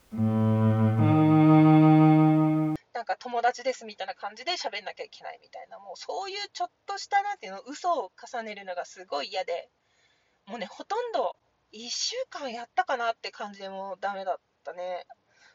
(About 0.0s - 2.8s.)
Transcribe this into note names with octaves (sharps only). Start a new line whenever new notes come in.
A2
D#3